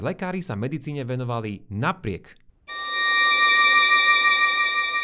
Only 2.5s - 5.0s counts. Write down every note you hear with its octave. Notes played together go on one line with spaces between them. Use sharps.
D6 A#6